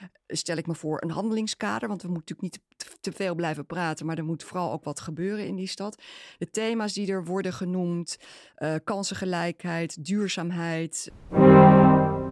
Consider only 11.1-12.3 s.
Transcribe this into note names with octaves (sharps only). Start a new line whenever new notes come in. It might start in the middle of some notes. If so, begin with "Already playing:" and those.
F#2 D#3 G3 C4